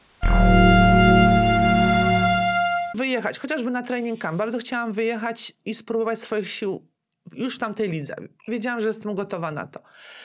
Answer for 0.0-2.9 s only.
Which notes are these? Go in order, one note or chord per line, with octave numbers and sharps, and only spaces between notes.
E1 A2 F#3 F5